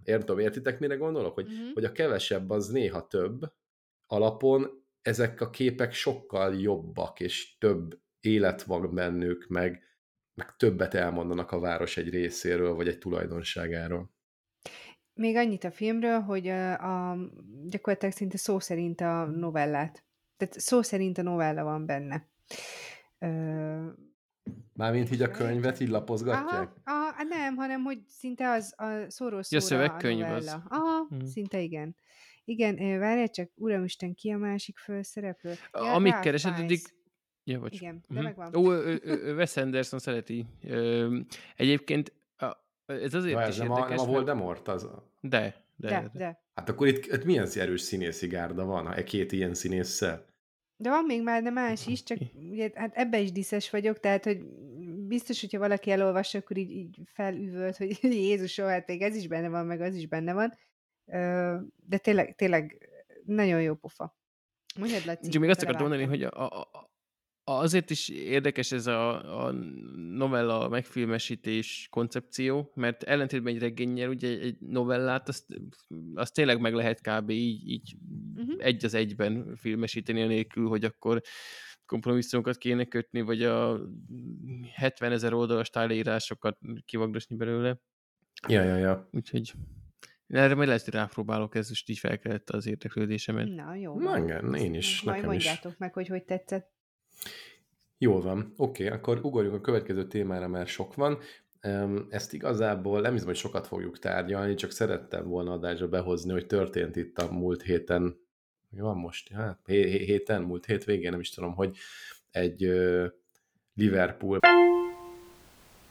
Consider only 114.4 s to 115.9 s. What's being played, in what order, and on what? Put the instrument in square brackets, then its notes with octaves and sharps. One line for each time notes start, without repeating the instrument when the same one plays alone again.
[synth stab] F4 F5 A5 C6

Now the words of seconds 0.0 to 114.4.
Értem, értitek, mire gondolok? Hogy, mm-hmm. hogy a kevesebb az néha több alapon, ezek a képek sokkal jobbak, és több élet van bennük, meg, meg többet elmondanak a város egy részéről, vagy egy tulajdonságáról. Még annyit a filmről, hogy a, a, gyakorlatilag szinte szó szerint a novellát. Tehát szó szerint a novella van benne. Mármint így a könyvet így lapozgatják? Aha, aha, nem, hanem hogy szinte az a szóról szóra ja, szövegkönyv a az. Aha, hmm. szinte igen. Igen, várjál csak, uramisten, ki a másik főszereplő? Ja, Amíg keresed, addig... Ja, bocs. Igen, de uh-huh. megvan. Ó, Wes Anderson szereti. Ö, egyébként ez azért ja, ez is nem érdekes. A, nem a Voldemort? Az. De, de, de, de. Hát akkor itt, itt milyen erős színészi gárda van, e két ilyen színésszel? De van még már de más is, csak ugye, hát ebbe is diszes vagyok, tehát, hogy biztos, hogyha valaki elolvassa, akkor így, így felüvölt, hogy Jézusom, hát még ez is benne van, meg az is benne van. De tényleg, tényleg nagyon jó pofa. Mondjad, Laci. Csak még azt akartam mondani, hogy a, a, Azért is érdekes ez a, a novella megfilmesítés koncepció, mert ellentétben egy regényel, ugye egy novellát, azt, azt tényleg meg lehet kb. így, így uh-huh. egy az egyben filmesíteni, nélkül, hogy akkor kompromisszumokat kéne kötni, vagy a 70 ezer oldalas táleírásokat kivagdosni belőle. Ja, ja, ja. Úgyhogy erre majd lesz, hogy rápróbálok, ez most így felkelett az érdeklődésemet. Na, jó. Na, igen, én is, Majd mondjátok is. meg, hogy hogy tetszett. Jól van. Oké, okay, akkor ugorjunk a következő témára, mert sok van. Ezt igazából nem hiszem, hogy sokat fogjuk tárgyalni, csak szerettem volna adásra behozni, hogy történt itt a múlt héten, mi van most? Hát héten, múlt hét végén, nem is tudom, hogy egy Liverpool